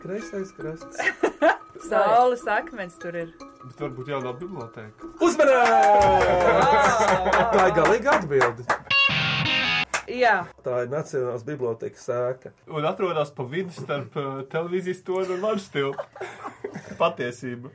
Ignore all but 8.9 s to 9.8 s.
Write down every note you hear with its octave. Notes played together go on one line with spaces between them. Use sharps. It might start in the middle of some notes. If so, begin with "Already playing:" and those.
C#5
C2 D#3
C4 D#4
B3 G#4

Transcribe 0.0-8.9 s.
Kreisais krasts. Saules akmens tur ir. Bet varbūt jaunā biblioteka. Uzmanības! Tā ir galīga atbilde.